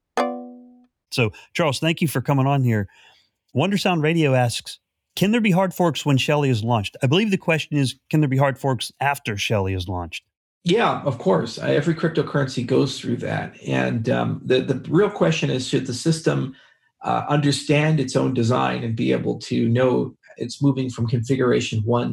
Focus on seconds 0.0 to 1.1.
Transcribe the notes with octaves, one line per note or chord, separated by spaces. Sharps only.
B3 F4 D5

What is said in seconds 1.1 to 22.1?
So, Charles, thank you for coming on here. Wonder Sound Radio asks, can there be hard forks when Shelley is launched? I believe the question is, can there be hard forks after Shelley is launched? Yeah, of course. Every cryptocurrency goes through that. And um, the, the real question is should the system uh, understand its own design and be able to know it's moving from configuration one